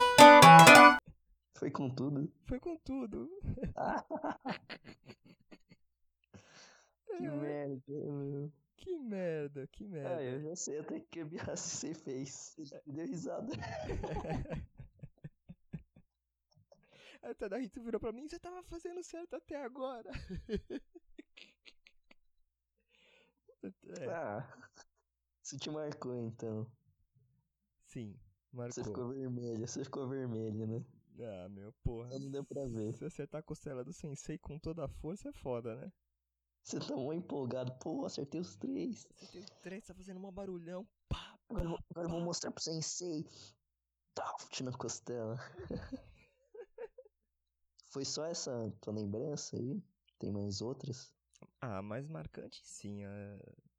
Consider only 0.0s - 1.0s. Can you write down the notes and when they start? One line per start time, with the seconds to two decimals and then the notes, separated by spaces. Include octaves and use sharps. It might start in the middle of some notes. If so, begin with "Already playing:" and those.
Already playing: B4
0.18 B3 D4
0.42 E3 C#5
0.59 E5
0.67 B3 D4
0.75 F#5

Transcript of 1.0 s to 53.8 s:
Foi com tudo. Foi com tudo. Que É, merda, meu. que merda, que Ah, merda. eu já sei até que a você fez. Ele deu risada. Aí o Tadahito virou pra mim, você tava fazendo certo até agora. É, Ah, isso te marcou então. sim, Você marcou. ficou vermelho, você ficou vermelho, né? Ah, meu, porra. Não deu pra ver. Se acertar a costela do sensei com toda a força é foda, né? Você tá muito empolgado. Pô, acertei os três. Você tem três, tá fazendo um barulhão. Pá, Agora, eu vou- agora vou mostrar pro sensei. Taft na costela. Foi só essa tua lembrança aí? Tem mais outras? Ah, mais marcante sim. a-